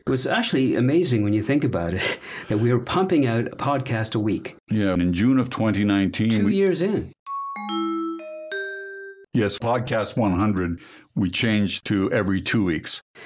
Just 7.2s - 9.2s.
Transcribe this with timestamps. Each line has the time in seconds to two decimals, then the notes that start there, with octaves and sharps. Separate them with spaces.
7.27 C#6
7.56 G#3
7.69 E4
8.19 D#5
8.52 G4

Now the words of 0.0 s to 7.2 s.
It was actually amazing when you think about it that we were pumping out a podcast a week. Yeah, in June of 2019. Two we, years in.